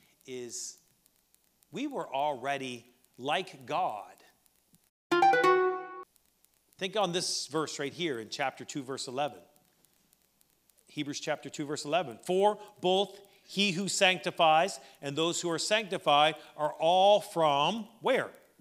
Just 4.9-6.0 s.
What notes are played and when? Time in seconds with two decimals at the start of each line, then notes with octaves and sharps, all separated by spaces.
5.11 F4
5.22 G5
5.33 B4
5.44 F#4